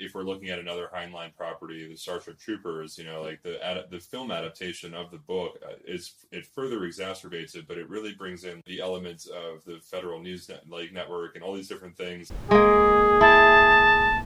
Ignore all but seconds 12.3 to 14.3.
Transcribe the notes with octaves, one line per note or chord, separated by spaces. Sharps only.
G#3 A#3 G#4
E4 A5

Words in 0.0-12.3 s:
if we're looking at another Heinlein property, the Starship Troopers, you know, like the ad, the film adaptation of the book uh, is it further exacerbates it, but it really brings in the elements of the Federal News net, like network and all these different things.